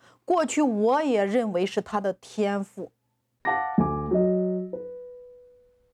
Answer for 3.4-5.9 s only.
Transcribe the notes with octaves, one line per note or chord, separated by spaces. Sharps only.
F5 F#5 A5 D6 A#6
D2 G#5 D6
F#3 D#5
B4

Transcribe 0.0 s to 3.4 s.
过去我也认为是他的天赋，